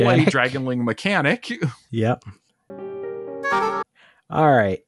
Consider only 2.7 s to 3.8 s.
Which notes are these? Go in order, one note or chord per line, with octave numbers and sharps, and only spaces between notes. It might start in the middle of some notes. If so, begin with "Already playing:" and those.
Already playing: G3 C#4
G4
A#4
C#4
C#5
G3 G4 A#4
A4